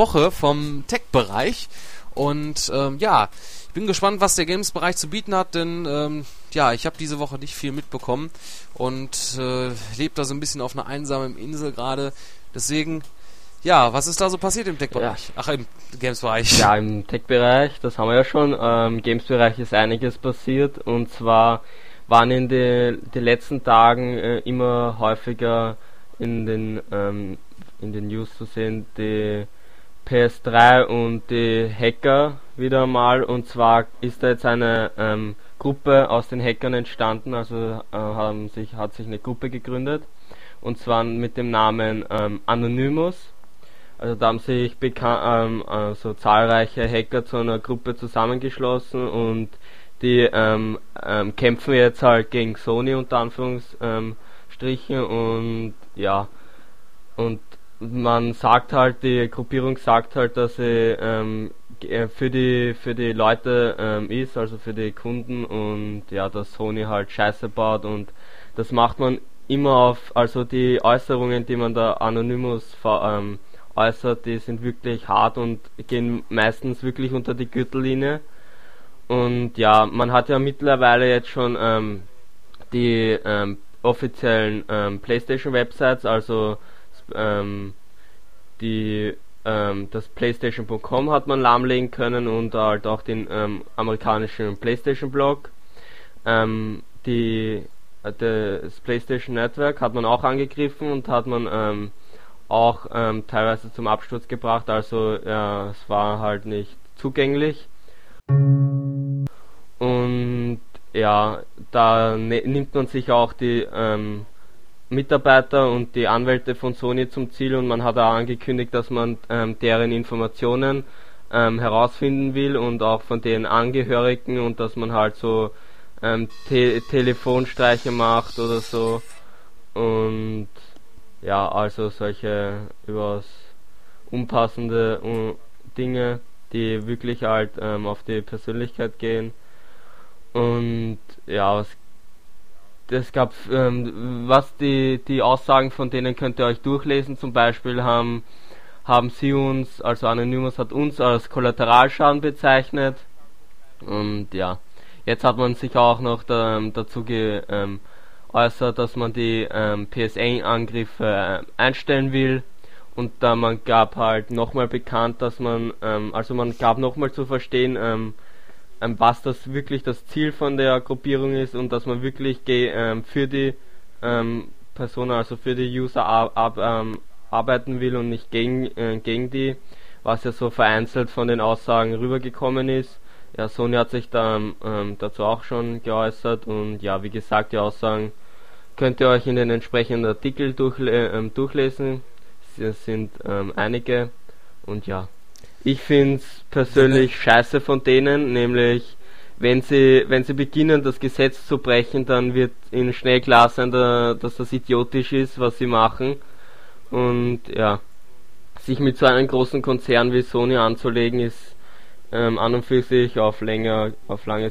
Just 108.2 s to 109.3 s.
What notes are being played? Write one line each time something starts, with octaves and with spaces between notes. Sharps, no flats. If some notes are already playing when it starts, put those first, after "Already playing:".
C#3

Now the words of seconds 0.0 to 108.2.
Woche vom Tech-Bereich. Und ähm, ja, ich bin gespannt, was der Games-Bereich zu bieten hat, denn ähm, ja, ich habe diese Woche nicht viel mitbekommen und äh, lebe da so ein bisschen auf einer einsamen Insel gerade. Deswegen ja, was ist da so passiert im Tech-Bereich? Ja. Ach, im Games-Bereich. Ja, im Tech-Bereich, das haben wir ja schon. Ähm, Games-Bereich ist einiges passiert und zwar waren in den die letzten Tagen äh, immer häufiger in den ähm, in den News zu sehen die PS3 und die Hacker wieder mal und zwar ist da jetzt eine ähm, Gruppe aus den Hackern entstanden, also äh, haben sich, hat sich eine Gruppe gegründet und zwar mit dem Namen ähm, Anonymous. Also da haben sich ähm, also zahlreiche Hacker zu einer Gruppe zusammengeschlossen und die ähm, ähm, kämpfen jetzt halt gegen Sony unter Anführungsstrichen und ja und man sagt halt, die Gruppierung sagt halt, dass sie ähm, äh, für die für die Leute ähm, ist, also für die Kunden und ja, dass Sony halt Scheiße baut und das macht man immer auf, also die Äußerungen, die man da Anonymous ähm, äußert, die sind wirklich hart und gehen meistens wirklich unter die Gürtellinie. Und ja, man hat ja mittlerweile jetzt schon ähm, die ähm, offiziellen ähm, PlayStation Websites, also ähm, die ähm, das PlayStation.com hat man lahmlegen können und halt auch den ähm, amerikanischen PlayStation Blog. Ähm, die, äh, das PlayStation Network hat man auch angegriffen und hat man auch teilweise zum Absturz gebracht, also ja, es war halt nicht zugänglich.